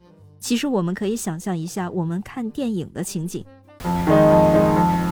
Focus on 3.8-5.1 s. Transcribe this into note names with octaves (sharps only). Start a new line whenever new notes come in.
F2
D#3 G#3 D#4
F2
D#3 G#3 D#4
F2